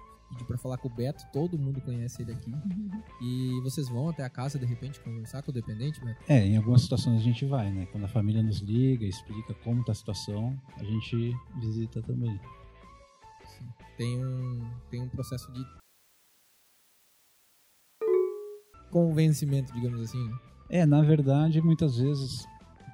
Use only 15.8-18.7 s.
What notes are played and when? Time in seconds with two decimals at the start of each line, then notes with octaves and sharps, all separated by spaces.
18.01 A4
18.08 F#4
18.14 G#4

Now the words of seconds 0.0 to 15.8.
pedi para falar com o Beto, todo mundo conhece ele aqui. E vocês vão até a casa de repente conversar com o dependente, Beto? É, em algumas situações a gente vai, né? Quando a família nos liga, explica como tá a situação, a gente visita também. Tem um, tem um processo de